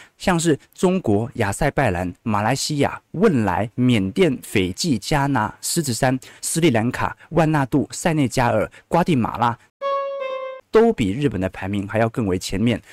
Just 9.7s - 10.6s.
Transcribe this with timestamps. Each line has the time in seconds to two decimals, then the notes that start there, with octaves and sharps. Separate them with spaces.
9.82 C#5
10.20 C5